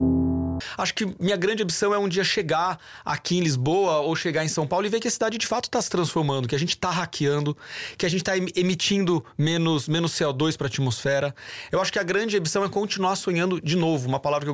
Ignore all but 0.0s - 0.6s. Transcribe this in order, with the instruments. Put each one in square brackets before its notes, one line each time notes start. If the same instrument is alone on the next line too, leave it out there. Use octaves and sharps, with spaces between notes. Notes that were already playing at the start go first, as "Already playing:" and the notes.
Already playing: [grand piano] F2 C3 E3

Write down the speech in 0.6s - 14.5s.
acho que minha grande ambição é um dia chegar aqui em Lisboa ou chegar em São Paulo e ver que a cidade de fato está se transformando, que a gente está hackeando, que a gente está emitindo menos, menos CO2 para a atmosfera. Eu acho que a grande ambição é continuar sonhando de novo, uma palavra que eu